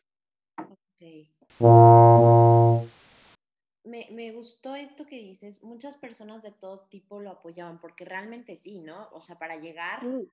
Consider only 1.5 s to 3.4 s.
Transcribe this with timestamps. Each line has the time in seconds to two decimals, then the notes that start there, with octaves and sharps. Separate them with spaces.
1.62 A#2
2.19 A#2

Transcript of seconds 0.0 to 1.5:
Ok.